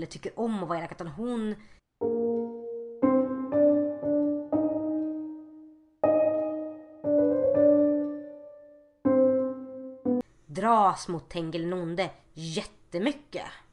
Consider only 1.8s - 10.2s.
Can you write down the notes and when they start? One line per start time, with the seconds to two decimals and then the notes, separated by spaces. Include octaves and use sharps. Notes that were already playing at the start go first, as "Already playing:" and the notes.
2.01 A#3 A#4
3.02 C4 C5
3.52 D4 D5
4.03 D4 D5
4.52 D#4 D#5
6.04 D#4 D#5
7.04 D4 D5
7.18 B4
7.30 C5
7.43 C#5
7.54 D4 D5
9.05 C4 C5
10.05 B3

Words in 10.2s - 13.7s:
dras mot Tengilnonde jättemycket.